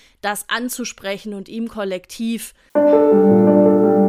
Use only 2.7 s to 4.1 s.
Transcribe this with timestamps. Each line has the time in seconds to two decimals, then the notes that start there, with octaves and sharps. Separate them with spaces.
2.75 D4
2.93 A4
3.11 G3
3.29 A#2
3.47 D4
3.66 A4
3.83 G3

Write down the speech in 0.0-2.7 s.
das anzusprechen und ihm kollektiv